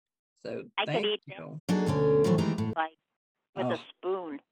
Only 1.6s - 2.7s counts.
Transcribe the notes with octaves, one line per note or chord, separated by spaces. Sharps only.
F#3 A#3 D4 D#4 G#4 A4
D2 B2 D3 C#4
A2 D#3 E3 F#3 A3 C4
D#3 E3 G#3 A3 G4 A#5
A2